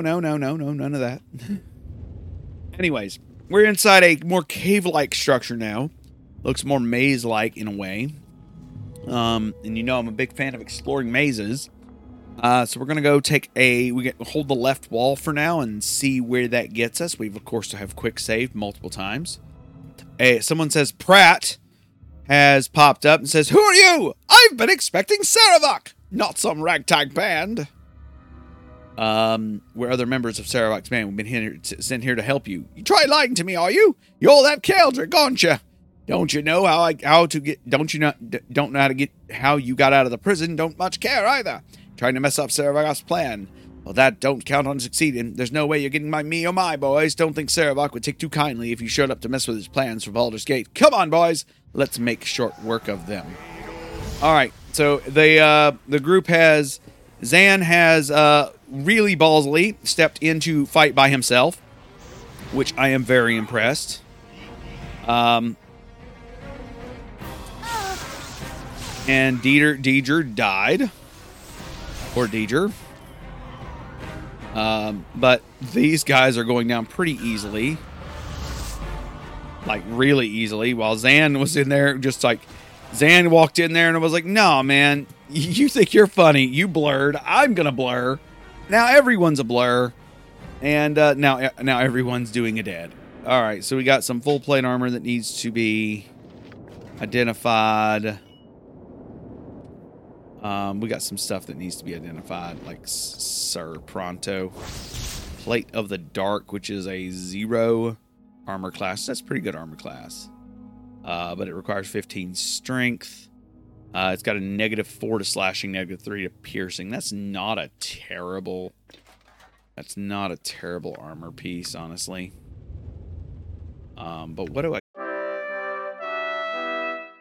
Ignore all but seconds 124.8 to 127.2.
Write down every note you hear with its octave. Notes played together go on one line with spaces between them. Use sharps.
G3 C4 E4 G4 D5
G3 C4 G4
G3 D4 F#4 E5
G3 B3 E4 G4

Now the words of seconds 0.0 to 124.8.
no, no, no, no, none of that. Anyways, we're inside a more cave like structure now. Looks more maze like in a way. Um, and you know I'm a big fan of exploring mazes. Uh, so we're gonna go take a we get hold the left wall for now and see where that gets us. We've of course to have quick saved multiple times. Hey, someone says Prat has popped up and says, "Who are you? I've been expecting Sarevok, not some ragtag band." Um, we're other members of Sarevok's band. We've been here, sent here to help you. You try lying to me, are you? You're that Keldrick, aren't you? Don't you know how I how to get? Don't you not don't know how to get how you got out of the prison? Don't much care either. Trying to mess up Sarevok's plan. Well, that don't count on succeeding. There's no way you're getting my me or my boys. Don't think Sarevok would take too kindly if you showed up to mess with his plans for Baldur's Gate. Come on, boys. Let's make short work of them. All right. So the uh, the group has Xan has uh, really ballsily stepped into fight by himself, which I am very impressed. Um, and Dieter Deeger died, or Deeger. Um, but these guys are going down pretty easily, like really easily. While Xan was in there, just like Xan walked in there and was like, "No, man, you think you're funny? You blurred. I'm gonna blur." Now everyone's a blur, and uh, now now everyone's doing a dead. All right, so we got some full plate armor that needs to be identified. Um, we got some stuff that needs to be identified, like Sir Pronto. Plate of the Dark, which is a zero armor class. That's pretty good armor class. Uh, but it requires 15 strength. Uh, it's got a negative four to slashing, negative three to piercing. That's not a terrible. That's not a terrible armor piece, honestly. Um, but what do I